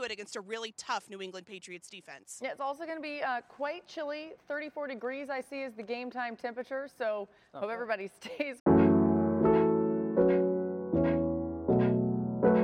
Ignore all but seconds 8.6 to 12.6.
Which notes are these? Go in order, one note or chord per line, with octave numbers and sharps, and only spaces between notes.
F#2 E3 A3 F#4
E3 A3 F#4 A4
F#3 C#4 F#4 B4
E2 E3 C#4
B2 F#3 A3
F#3 A3 F#4 B4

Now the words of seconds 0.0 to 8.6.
it against a really tough New England Patriots defense. Yeah, it's also going to be uh, quite chilly. 34 degrees, I see, is the game time temperature. So hope everybody stays